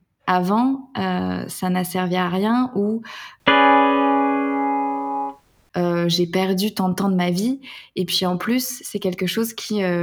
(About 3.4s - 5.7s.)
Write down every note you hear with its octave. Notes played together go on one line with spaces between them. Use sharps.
C#4 G#4 B4 D5